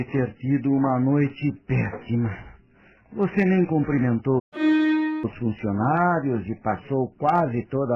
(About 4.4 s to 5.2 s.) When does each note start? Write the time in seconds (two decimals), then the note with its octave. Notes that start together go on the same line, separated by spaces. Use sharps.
4.54 D#4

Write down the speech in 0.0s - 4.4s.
ter tido uma noite péssima. Você nem cumprimentou